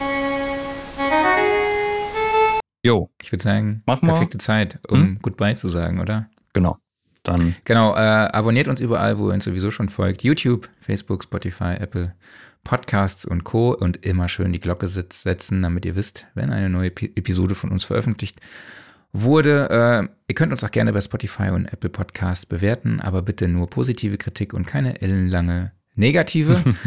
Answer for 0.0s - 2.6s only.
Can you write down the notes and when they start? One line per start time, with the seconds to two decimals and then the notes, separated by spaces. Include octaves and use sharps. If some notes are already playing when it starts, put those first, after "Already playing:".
Already playing: C#4
0.98 C#4
1.11 D#4
1.24 F#4
1.37 G#4
2.14 A4
2.33 A4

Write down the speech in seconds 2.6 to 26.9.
Jo, Ich würde sagen, Mach mal. perfekte Zeit, um Hm? Goodbye zu sagen, oder? genau. Dann Genau, äh, abonniert uns überall, wo ihr uns sowieso schon folgt. YouTube, Facebook, Spotify, Apple, Podcasts und Co. Und immer schön die Glocke setzen, damit ihr wisst, wenn eine neue Epi- Episode von uns veröffentlicht wurde. Äh, ihr könnt uns auch gerne bei Spotify und Apple Podcasts bewerten, aber bitte nur positive Kritik und keine ellenlange negative